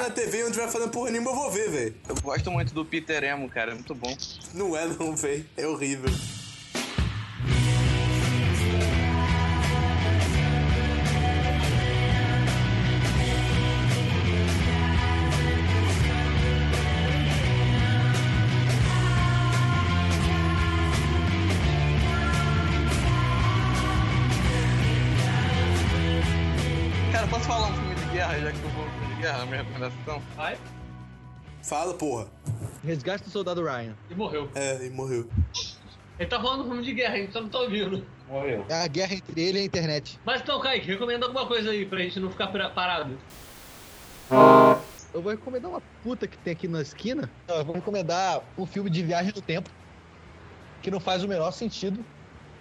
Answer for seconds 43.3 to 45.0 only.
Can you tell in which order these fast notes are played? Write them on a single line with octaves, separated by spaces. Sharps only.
C3 G#3 D#3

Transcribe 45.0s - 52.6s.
Eu vou recomendar uma puta que tem aqui na esquina. Eu vou recomendar um filme de viagem no tempo. Que não faz o menor sentido.